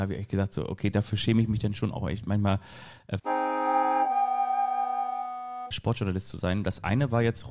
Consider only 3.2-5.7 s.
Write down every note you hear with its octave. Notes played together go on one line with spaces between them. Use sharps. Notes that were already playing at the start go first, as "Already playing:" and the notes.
C4 D#4 G#4 G5
B3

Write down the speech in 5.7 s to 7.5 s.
Sportjournalist zu sein. Das eine war jetzt